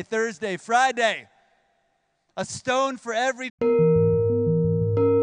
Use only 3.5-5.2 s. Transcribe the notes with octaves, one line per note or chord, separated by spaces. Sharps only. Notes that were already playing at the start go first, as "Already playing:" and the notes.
B3 A#4
E3
G#2
G#2
B3
E3
G#2
G#2
C#4 A#4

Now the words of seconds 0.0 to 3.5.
Thursday, Friday. A stone for every